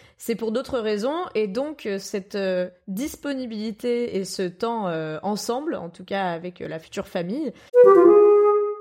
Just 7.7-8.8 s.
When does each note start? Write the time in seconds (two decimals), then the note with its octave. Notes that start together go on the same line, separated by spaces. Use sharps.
7.74 B4
7.85 G4
7.96 F4
8.06 G#4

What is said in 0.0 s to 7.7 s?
C'est pour d'autres raisons, et donc euh, cette euh, disponibilité et ce temps ensemble, en tout cas avec la future famille,